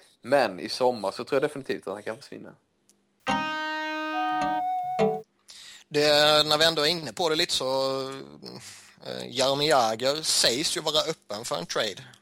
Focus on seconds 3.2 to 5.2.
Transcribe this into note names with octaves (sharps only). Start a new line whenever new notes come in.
C4 C#4 D#4 A#5
F#5
D4
G3 A3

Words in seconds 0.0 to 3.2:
Men i sommar så tror jag definitivt att han kan försvinna.